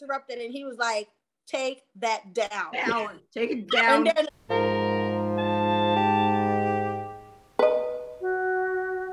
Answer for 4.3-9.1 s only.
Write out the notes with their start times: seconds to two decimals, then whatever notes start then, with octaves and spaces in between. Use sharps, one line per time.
4.50 G#2 F3 A#4
5.38 A5
5.96 G4
7.59 B4 D#5
8.21 F#4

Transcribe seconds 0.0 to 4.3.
interrupted, and he was like, "Take that down." Down, take it down And then